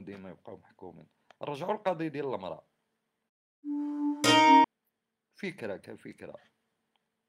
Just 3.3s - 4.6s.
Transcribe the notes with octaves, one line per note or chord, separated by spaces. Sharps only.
D4
D#4 A#4
C#4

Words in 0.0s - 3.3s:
ديما يبقاو محكومين. رجعوا القضية ديال المرأة.